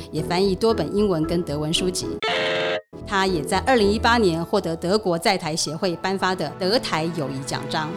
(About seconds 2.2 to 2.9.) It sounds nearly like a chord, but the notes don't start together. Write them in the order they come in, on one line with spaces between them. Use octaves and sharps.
A4 F5 C5 D#5